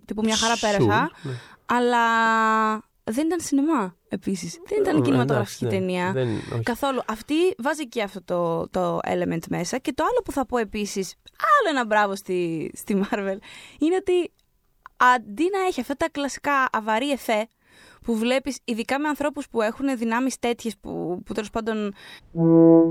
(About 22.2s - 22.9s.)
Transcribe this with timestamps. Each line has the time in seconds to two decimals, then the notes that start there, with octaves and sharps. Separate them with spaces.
22.36 E3